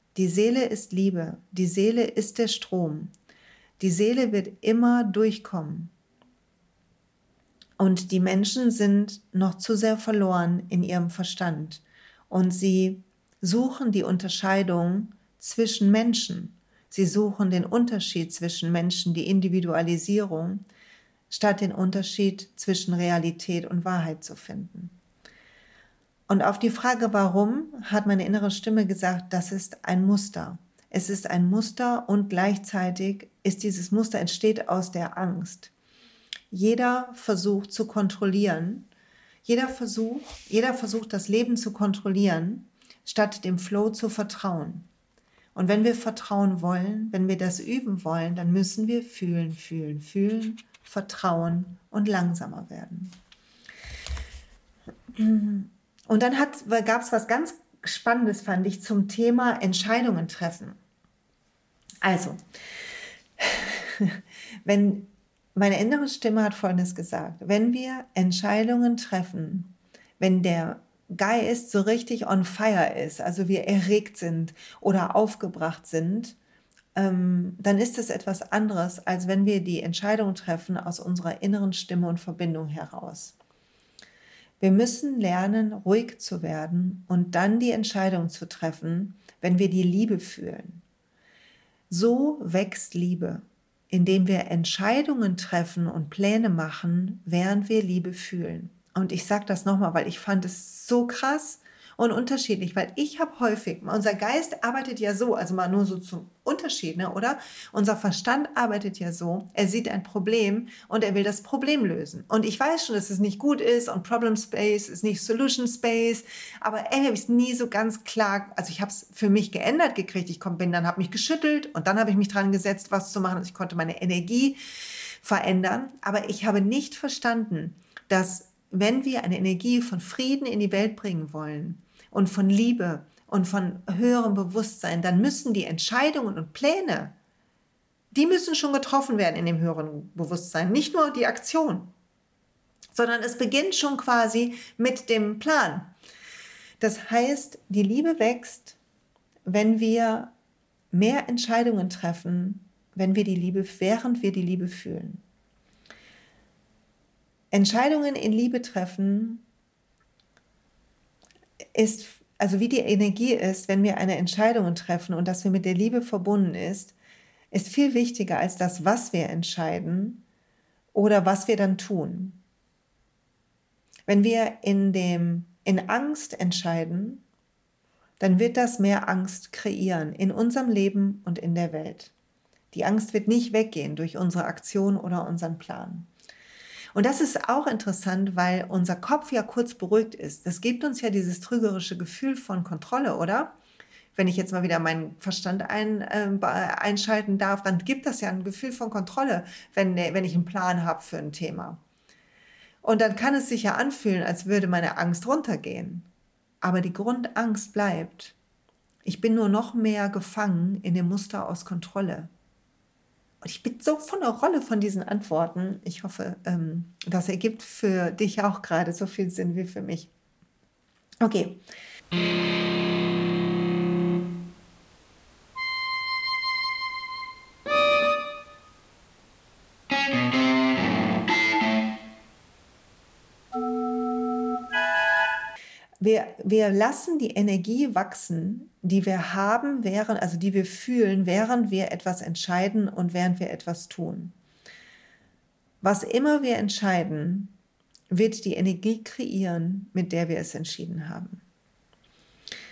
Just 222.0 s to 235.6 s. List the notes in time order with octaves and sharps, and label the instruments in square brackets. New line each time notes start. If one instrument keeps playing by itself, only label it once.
[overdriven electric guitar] F3 G#3
[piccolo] C6
[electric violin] D5 D#6
[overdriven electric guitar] C#4
B2
C3 C4
F#2 A2
E4 A5
A2 A3
[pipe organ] B3 A4
[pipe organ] E5 G#5 B5 [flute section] A5 F#6 G#6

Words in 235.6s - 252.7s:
Wir, wir lassen die Energie wachsen, die wir haben, während, also die wir fühlen, während wir etwas entscheiden und während wir etwas tun. Was immer wir entscheiden, wird die Energie kreieren, mit der wir es entschieden haben.